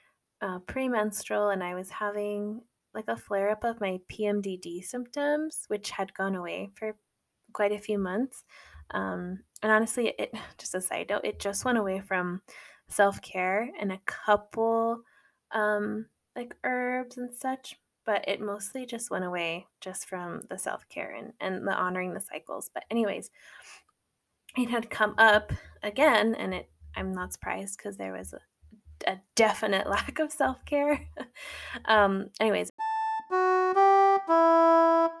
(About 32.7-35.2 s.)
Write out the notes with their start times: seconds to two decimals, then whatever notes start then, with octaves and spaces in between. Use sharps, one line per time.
32.79 A5
33.31 F#4
33.75 G4
34.29 E4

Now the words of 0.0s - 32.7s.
uh, premenstrual and I was having like a flare up of my PMDD symptoms, which had gone away for quite a few months. Um, and honestly, it just a side note, it just went away from self care and a couple um, like herbs and such, but it mostly just went away just from the self care and, and the honoring the cycles. But, anyways, it had come up again, and it I'm not surprised because there was a, a, definite lack of self care. um, anyways,